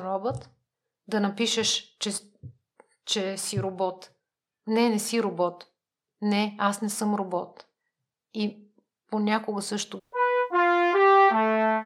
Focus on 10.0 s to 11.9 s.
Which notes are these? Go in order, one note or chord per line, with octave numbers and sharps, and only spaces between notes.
B4
F4
G4
A3